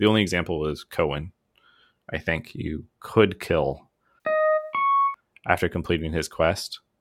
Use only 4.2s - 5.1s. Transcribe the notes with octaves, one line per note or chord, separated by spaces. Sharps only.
D#5
C#6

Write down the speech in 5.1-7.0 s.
after completing his quest